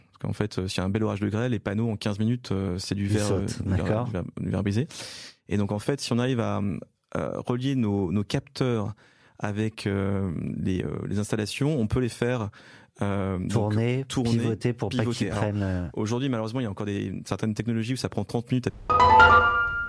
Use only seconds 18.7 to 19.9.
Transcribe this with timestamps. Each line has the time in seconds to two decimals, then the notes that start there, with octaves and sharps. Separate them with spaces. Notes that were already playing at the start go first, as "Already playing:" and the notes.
18.90 D#6
19.00 B5
19.10 A5
19.20 F6
19.30 D6